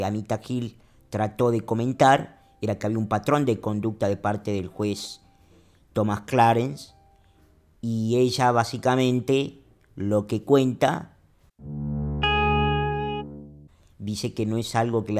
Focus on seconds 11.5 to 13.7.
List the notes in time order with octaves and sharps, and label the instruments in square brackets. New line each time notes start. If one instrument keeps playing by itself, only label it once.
[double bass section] D2
[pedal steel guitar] G#4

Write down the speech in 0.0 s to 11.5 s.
Anita Hill trató de comentar era que había un patrón de conducta de parte del juez Thomas Clarence, y ella básicamente lo que cuenta